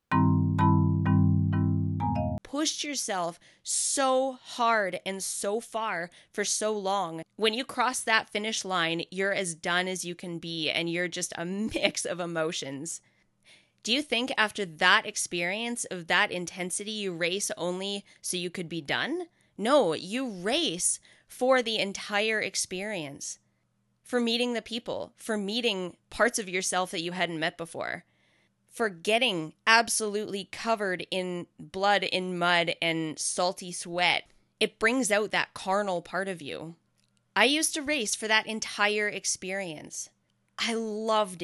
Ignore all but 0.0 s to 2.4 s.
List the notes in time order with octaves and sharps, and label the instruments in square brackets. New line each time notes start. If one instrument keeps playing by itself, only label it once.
[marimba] G2 D#3 G3 C4 E4 A#5 C6
G2 D#3 G3 C4 E4 A5 B5
G2 D#3 G3 C4 E4
G2 D#3 G3 C4 E4
E2 B2 G#3 B3 G#5 A#5
D#5 F5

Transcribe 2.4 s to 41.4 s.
pushed yourself so hard and so far for so long. When you cross that finish line you're as done as you can be and you're just a mix of emotions. Do you think after that experience of that intensity you race only so you could be done? No you race for the entire experience. For meeting the people, for meeting parts of yourself that you hadn't met before, for getting absolutely covered in blood, in mud, and salty sweat. It brings out that carnal part of you. I used to race for that entire experience. I loved